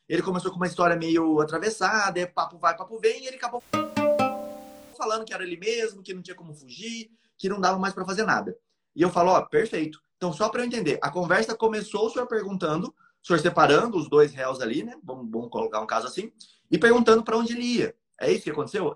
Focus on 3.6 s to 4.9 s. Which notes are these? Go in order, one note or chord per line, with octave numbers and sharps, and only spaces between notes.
D#4
D4
C4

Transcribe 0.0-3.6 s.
Ele começou com uma história meio atravessada, é papo vai, papo vem, e ele acabou